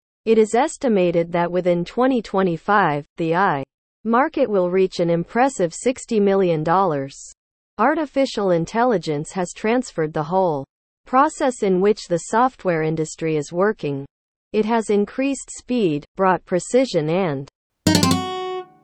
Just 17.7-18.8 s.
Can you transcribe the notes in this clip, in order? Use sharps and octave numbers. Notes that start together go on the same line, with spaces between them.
D#4
D4
C4
F#4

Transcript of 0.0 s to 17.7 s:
It is estimated that within 2025, the AI market will reach an impressive $60 million. Artificial intelligence has transferred the whole process in which the software industry is working. It has increased speed, brought precision and